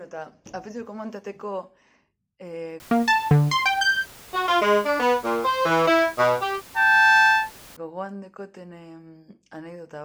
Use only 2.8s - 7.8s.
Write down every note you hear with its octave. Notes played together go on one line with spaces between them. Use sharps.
A#3
A5
D3
C6
G5
G6
F#4
F4
G#3
D4
B3
A#2
C5
E3
E4
B2
G4
G5 A5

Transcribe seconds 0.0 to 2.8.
eta apitu komontateko e,